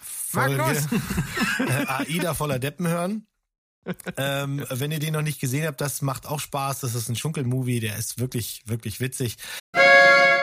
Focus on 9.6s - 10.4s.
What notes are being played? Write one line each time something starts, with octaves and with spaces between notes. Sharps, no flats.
C#5 F5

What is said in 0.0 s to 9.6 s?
Folge Magnus! Aida voller Deppen hören. Ähm, wenn ihr den noch nicht gesehen habt, das macht auch Spaß. Das ist ein Schunkelmovie, der ist wirklich, wirklich witzig.